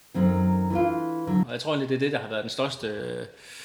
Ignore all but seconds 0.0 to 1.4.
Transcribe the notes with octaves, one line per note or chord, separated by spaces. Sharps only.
F#2 D#3 F#3 A3 C4
E3 A3 D4 F4
D3 F#3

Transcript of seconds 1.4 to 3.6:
Og jeg tror egentlig, det er det, der har været den største øh,